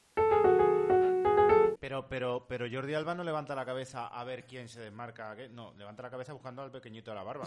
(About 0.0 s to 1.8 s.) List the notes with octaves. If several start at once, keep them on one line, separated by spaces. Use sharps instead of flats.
A4
G#4
F#4
G#4
F#4
G#4
G#4
A4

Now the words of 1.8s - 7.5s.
Pero, pero, pero Jordi Alba no levanta la cabeza a ver quién se desmarca. ¿qué? No, levanta la cabeza buscando al pequeñito de la barba.